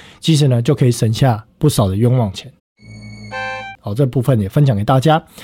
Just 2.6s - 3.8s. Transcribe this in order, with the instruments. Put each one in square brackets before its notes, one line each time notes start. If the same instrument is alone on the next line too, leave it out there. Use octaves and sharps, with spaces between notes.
[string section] A1 G#2 C#7
[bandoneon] C5 A5 [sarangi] G5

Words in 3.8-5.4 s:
哦，这部分也分享给大家。